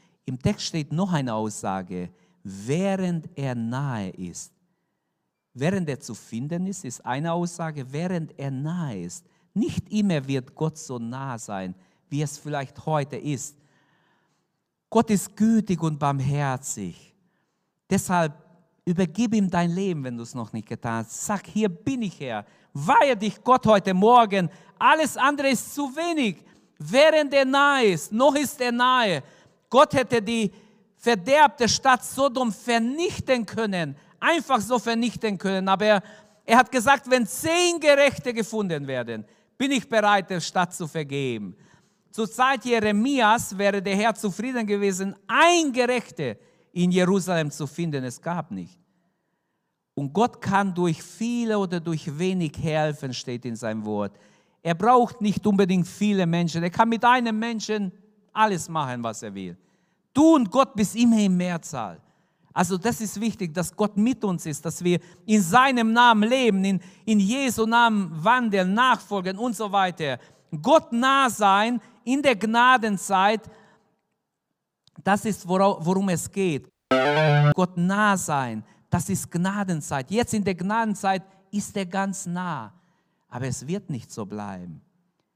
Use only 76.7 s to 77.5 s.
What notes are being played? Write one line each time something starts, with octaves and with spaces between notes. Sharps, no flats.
C3
D3
D#3
D3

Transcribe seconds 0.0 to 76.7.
Im Text steht noch eine Aussage, während er nahe ist. Während er zu finden ist, ist eine Aussage, während er nahe ist. Nicht immer wird Gott so nah sein, wie es vielleicht heute ist. Gott ist gütig und barmherzig. Deshalb übergib ihm dein Leben, wenn du es noch nicht getan hast. Sag, hier bin ich Herr. Weihe dich Gott heute Morgen. Alles andere ist zu wenig. Während er nahe ist, noch ist er nahe. Gott hätte die verderbte Stadt Sodom vernichten können. Einfach so vernichten können. Aber er, er hat gesagt, wenn zehn Gerechte gefunden werden, bin ich bereit, der Stadt zu vergeben. Zur Zeit Jeremias wäre der Herr zufrieden gewesen, ein Gerechte in Jerusalem zu finden. Es gab nicht. Und Gott kann durch viele oder durch wenig helfen, steht in seinem Wort. Er braucht nicht unbedingt viele Menschen. Er kann mit einem Menschen alles machen, was er will. Du und Gott bist immer in Mehrzahl. Also das ist wichtig, dass Gott mit uns ist, dass wir in seinem Namen leben, in, in Jesu Namen wandeln, nachfolgen und so weiter. Gott nah sein in der Gnadenzeit, das ist worum es geht.